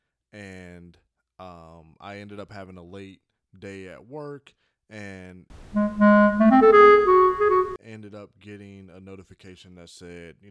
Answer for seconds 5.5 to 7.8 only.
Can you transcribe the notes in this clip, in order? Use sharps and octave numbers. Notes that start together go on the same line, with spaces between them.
G#3
G#3
A3
C4
A4
G#4
F#4
G#4
F#4